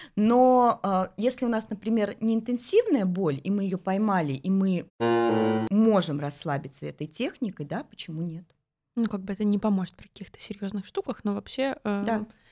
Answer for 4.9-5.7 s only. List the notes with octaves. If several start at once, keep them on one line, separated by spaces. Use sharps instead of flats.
A#2
A2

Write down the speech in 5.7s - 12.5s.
можем расслабиться этой техникой, да, почему нет? Ну, как бы это не поможет при каких-то серьезных штуках, но вообще э, да